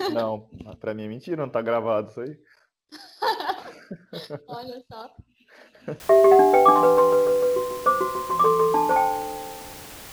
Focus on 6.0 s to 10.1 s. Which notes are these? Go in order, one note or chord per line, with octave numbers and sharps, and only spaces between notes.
G4 E5
G4
F#5
D4
B4 G5
D4 D6
C6
B4
B4 C6
B4
B4
B4
F#4
F#4
C5 D6
F#4
F#4
F#4 C6
D6
A4 C6
A4 C6
D4 A5
C5 A5
G5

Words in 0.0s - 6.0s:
Não, pra mim é mentira, não tá gravado isso aí. Olha só.